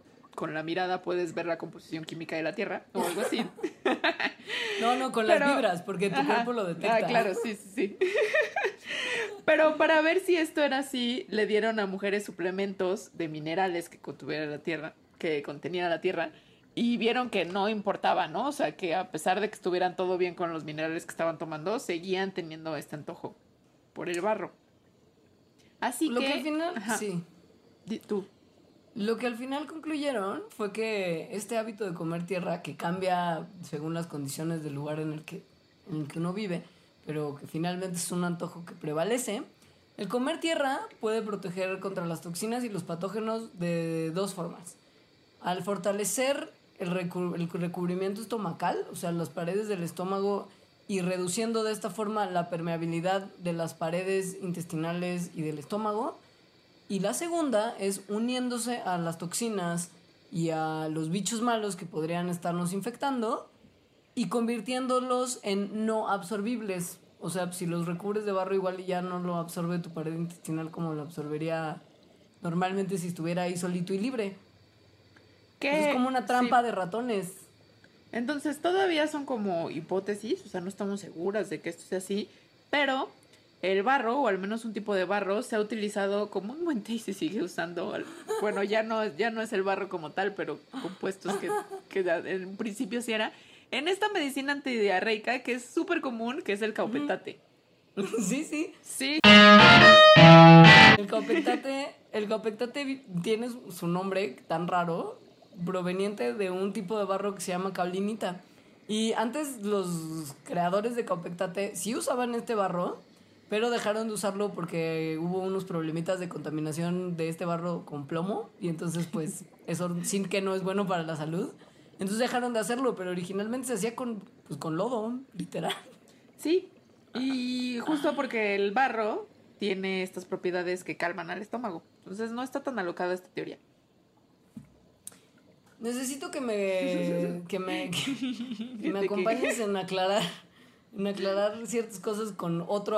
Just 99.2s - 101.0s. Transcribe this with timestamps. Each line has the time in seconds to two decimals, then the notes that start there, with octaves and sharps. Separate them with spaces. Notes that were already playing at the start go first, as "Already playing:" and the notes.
99.25 G#3
99.60 A3 F4
99.82 D#5
100.17 E3
100.66 A3 G4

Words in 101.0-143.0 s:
El caupectate, el caupectate vi- tiene su- nombre tan raro, proveniente de un tipo de barro que se llama caulinita. Y antes los creadores de caupectate sí usaban este barro, pero dejaron de usarlo porque hubo unos problemitas de contaminación de este barro con plomo y entonces pues eso sí que no es bueno para la salud. Entonces dejaron de hacerlo, pero originalmente se hacía con, pues, con lodo, literal. Sí, y justo porque el barro tiene estas propiedades que calman al estómago. Entonces no está tan alocada esta teoría. Necesito que me que me, que, que me acompañes en aclarar aclarar ciertas cosas con otro